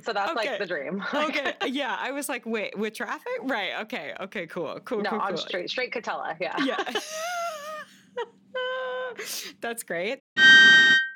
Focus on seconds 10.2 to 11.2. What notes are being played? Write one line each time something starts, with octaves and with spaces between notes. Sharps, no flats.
G6 A#6